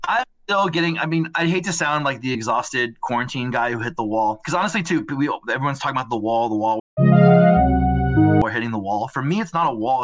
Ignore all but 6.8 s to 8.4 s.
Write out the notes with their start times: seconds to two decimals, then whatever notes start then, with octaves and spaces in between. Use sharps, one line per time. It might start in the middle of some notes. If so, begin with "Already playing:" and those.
6.97 C#3 F3 G#3 D#5
7.11 F5
7.26 F#5
7.41 F#5
7.56 C#2 C3 F#3
8.14 G#2 D#3 G#3 D#4